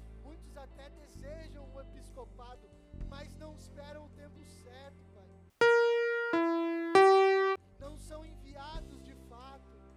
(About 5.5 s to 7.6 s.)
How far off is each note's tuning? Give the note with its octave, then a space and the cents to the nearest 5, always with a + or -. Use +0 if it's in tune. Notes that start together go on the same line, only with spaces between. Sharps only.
A#4 +10
E4 +20
G4 -30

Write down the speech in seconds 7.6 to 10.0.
Não são enviados de fato.